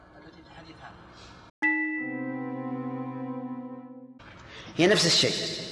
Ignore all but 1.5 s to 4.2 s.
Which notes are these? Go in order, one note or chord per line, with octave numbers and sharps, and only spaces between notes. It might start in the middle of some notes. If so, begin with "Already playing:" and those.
D#4 B6 E7
C3 B3 C4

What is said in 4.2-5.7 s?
هي نفس الشيء.